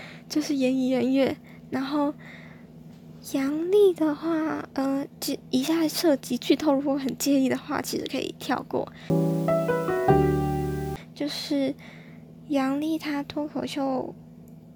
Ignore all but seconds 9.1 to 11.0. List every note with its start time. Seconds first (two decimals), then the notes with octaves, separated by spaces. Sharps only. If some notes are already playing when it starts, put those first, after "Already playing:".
Already playing: E3 G3 C#4 F#4 C#5
9.48 E5
9.68 B4
9.88 F#4
10.07 D2 D3 F#3 G4